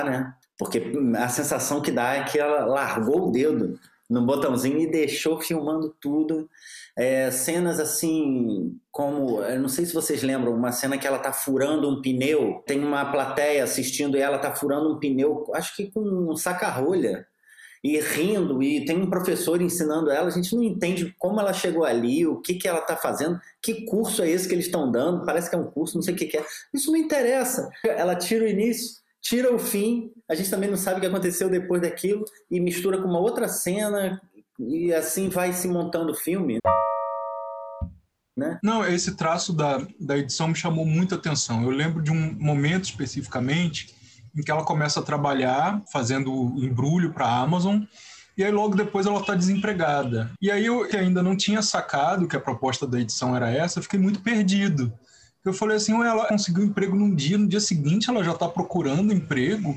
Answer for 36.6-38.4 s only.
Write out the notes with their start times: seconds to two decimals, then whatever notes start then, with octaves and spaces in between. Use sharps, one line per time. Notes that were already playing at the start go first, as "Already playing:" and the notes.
36.65 C#5 E5 A#5 D6 D#6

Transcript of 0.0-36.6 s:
né? Porque a sensação que dá é que ela largou o dedo no botãozinho e deixou filmando tudo. É, cenas assim, como, não sei se vocês lembram, uma cena que ela tá furando um pneu, tem uma plateia assistindo e ela tá furando um pneu, acho que com um saca-rolha e rindo, e tem um professor ensinando ela, a gente não entende como ela chegou ali, o que, que ela está fazendo, que curso é esse que eles estão dando, parece que é um curso, não sei o que, que é. Isso não interessa. Ela tira o início, tira o fim, a gente também não sabe o que aconteceu depois daquilo, e mistura com uma outra cena, e assim vai se montando o filme,